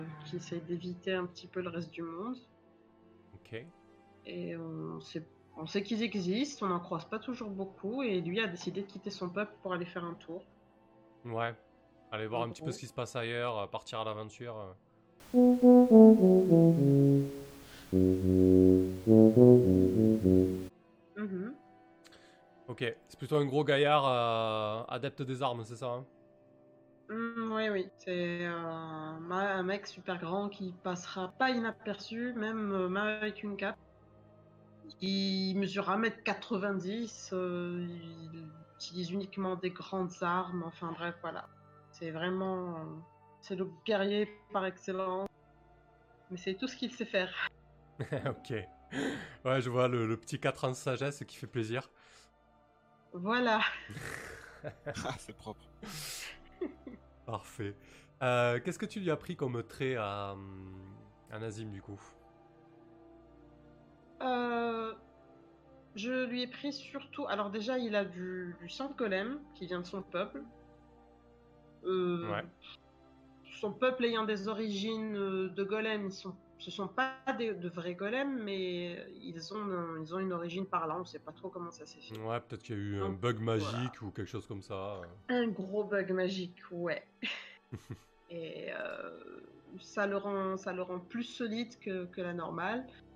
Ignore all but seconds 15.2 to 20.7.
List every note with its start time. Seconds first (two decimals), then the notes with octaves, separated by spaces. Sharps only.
15.34 B3
15.63 B3
15.91 A3
16.20 F#3
16.49 E3
16.77 C#3
17.92 F#2
18.21 F#2
19.07 A2
19.36 B2
19.65 F#2
19.94 A2
20.23 F#2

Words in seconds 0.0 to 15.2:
qui essaie d'éviter un petit peu le reste du monde. Ok. Et on sait, on sait qu'ils existent, on n'en croise pas toujours beaucoup, et lui a décidé de quitter son peuple pour aller faire un tour. Ouais. Allez voir En un petit peu ce qui se passe ailleurs, partir à l'aventure.